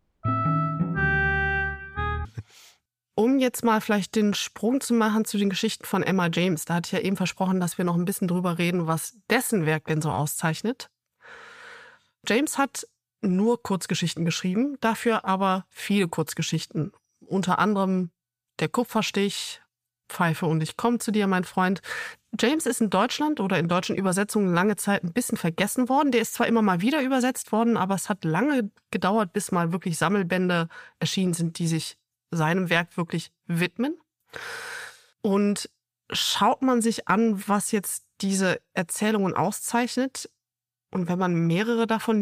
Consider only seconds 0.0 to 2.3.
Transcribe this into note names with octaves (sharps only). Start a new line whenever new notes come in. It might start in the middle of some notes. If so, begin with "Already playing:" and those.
A2 C4 E5
D#3 C#4
E3 F#3 C#4
D2 G4
D#1 G#4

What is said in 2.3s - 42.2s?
um jetzt mal vielleicht den Sprung zu machen zu den Geschichten von Emma James. Da hatte ich ja eben versprochen, dass wir noch ein bisschen drüber reden, was dessen Werk denn so auszeichnet. James hat nur Kurzgeschichten geschrieben, dafür aber viele Kurzgeschichten. Unter anderem Der Kupferstich, Pfeife und ich komme zu dir, mein Freund. James ist in Deutschland oder in deutschen Übersetzungen lange Zeit ein bisschen vergessen worden. Der ist zwar immer mal wieder übersetzt worden, aber es hat lange gedauert, bis mal wirklich Sammelbände erschienen sind, die sich seinem Werk wirklich widmen. Und schaut man sich an, was jetzt diese Erzählungen auszeichnet, und wenn man mehrere davon